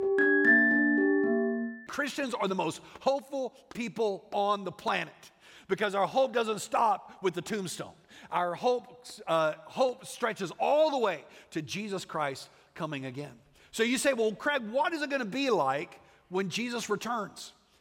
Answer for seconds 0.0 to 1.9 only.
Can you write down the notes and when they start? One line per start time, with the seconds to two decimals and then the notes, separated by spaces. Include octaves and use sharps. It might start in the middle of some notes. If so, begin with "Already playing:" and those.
Already playing: G4
0.18 D4 G#6
0.45 A#3 A6
0.71 D4
0.98 G4
1.23 A#3